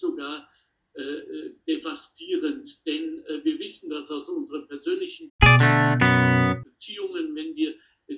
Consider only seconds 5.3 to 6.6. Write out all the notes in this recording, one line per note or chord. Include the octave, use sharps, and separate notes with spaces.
B2 G#4 D5
D3 A3
F#2 B3